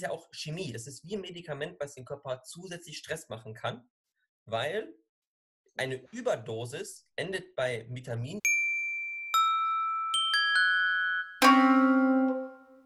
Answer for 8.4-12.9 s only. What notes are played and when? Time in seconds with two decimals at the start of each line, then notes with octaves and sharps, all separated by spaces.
8.45 D7
9.34 E6
10.14 G7
10.34 G#6
10.56 F#6
11.42 C4 C#4